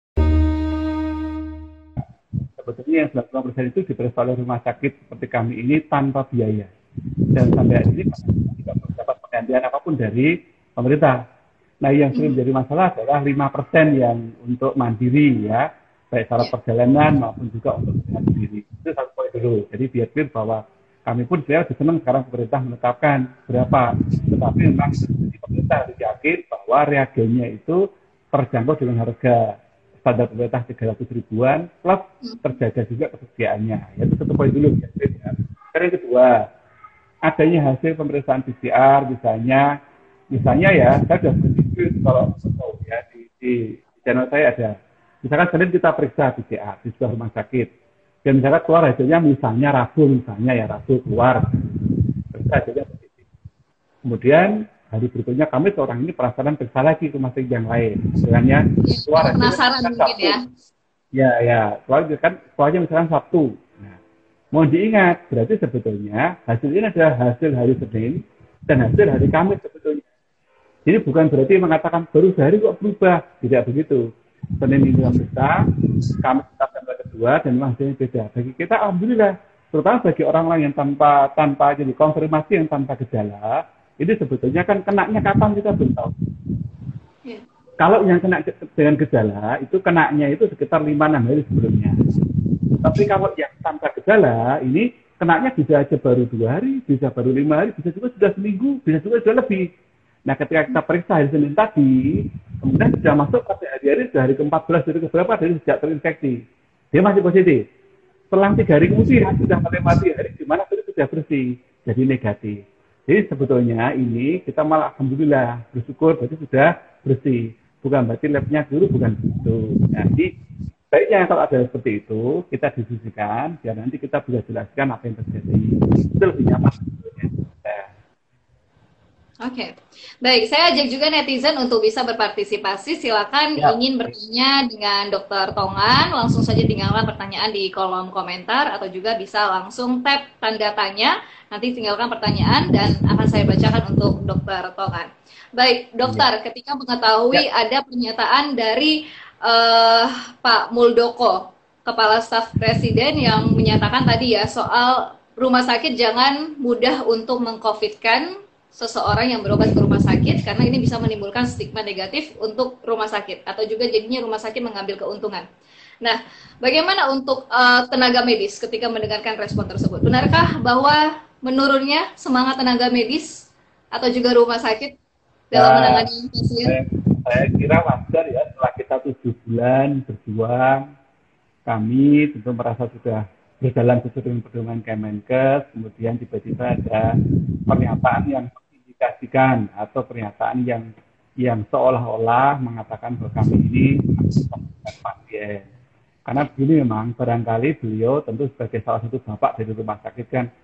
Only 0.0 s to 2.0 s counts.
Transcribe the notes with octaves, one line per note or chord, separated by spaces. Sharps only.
D#2 D#4